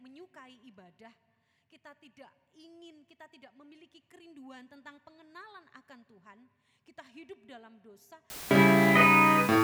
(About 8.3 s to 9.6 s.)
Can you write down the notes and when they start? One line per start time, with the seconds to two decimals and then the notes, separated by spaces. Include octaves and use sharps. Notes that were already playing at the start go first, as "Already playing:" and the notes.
8.51 C#3 G3 E4
8.95 D#4 B4 D#5
9.49 A2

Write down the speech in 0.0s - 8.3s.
menyukai ibadah, kita tidak ingin, kita tidak memiliki kerinduan tentang pengenalan akan Tuhan, kita hidup dalam dosa,